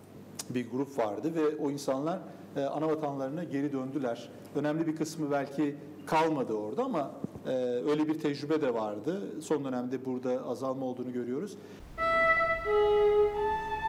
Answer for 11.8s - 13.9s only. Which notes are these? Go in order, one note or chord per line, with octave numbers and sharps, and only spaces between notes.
E5
G#4
A5